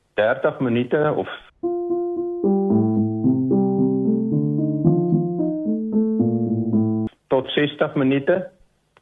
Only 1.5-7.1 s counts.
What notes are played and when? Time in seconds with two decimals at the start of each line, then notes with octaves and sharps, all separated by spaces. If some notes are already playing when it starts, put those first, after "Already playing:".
1.63 F4
1.90 F4
2.16 F4
2.44 G3
2.70 A2
2.97 A2
3.24 C3
3.51 G3
3.78 C3
4.05 A3
4.31 D3
4.58 D#4
4.84 F3
5.12 F3
5.38 D#4
5.65 A3
5.92 A3
6.19 A#2
6.46 A2
6.73 A2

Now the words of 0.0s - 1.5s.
30 minute of